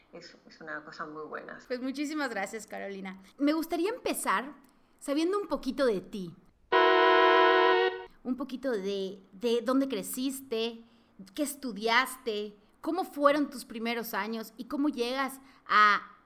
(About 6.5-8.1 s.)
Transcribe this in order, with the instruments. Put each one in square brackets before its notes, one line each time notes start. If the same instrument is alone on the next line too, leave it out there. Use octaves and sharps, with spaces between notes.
[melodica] E4 B4 C6 [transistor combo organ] F#4 A#4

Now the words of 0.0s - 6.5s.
es una cosa muy buena. Pues muchísimas gracias, Carolina. Me gustaría empezar sabiendo un poquito de ti,